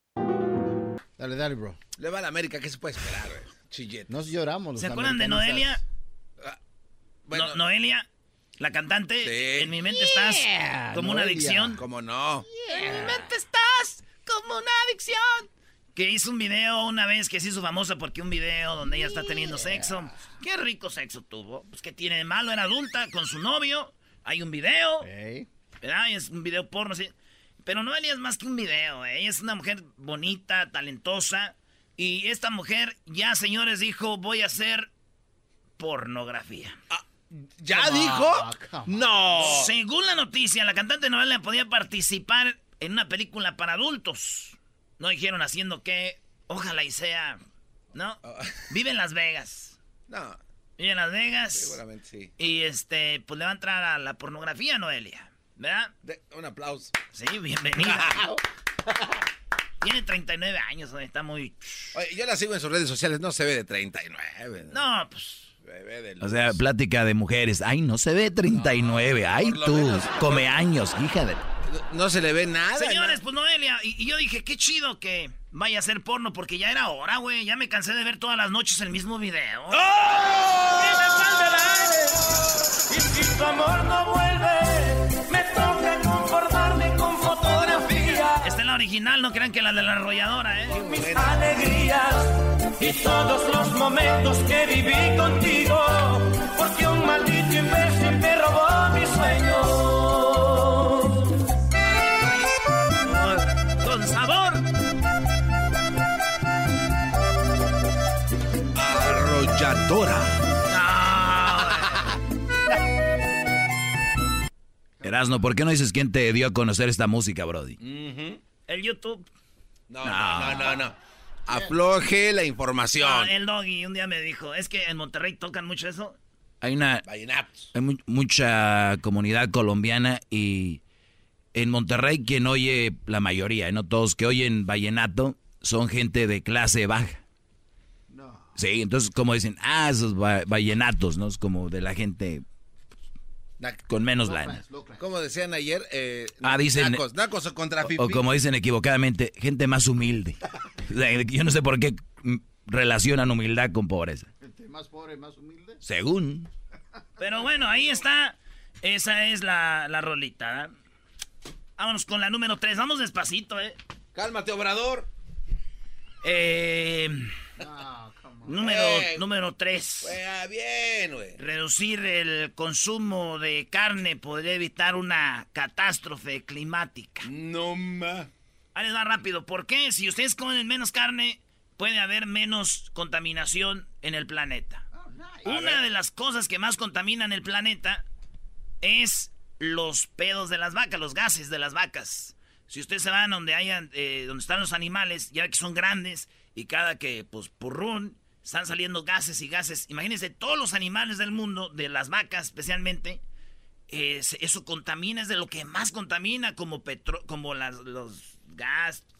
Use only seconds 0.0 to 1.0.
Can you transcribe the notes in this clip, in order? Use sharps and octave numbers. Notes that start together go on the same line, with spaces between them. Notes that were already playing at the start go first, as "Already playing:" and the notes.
A#2 F3 G#3 B3 G4
F#4
F4
A2 F#3 B3